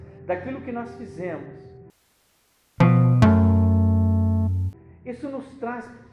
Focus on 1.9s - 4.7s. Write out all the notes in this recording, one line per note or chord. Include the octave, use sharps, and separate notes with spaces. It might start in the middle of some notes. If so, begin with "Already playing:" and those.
B2 F3
F#2 A3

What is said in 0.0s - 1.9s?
daquilo que nós fizemos,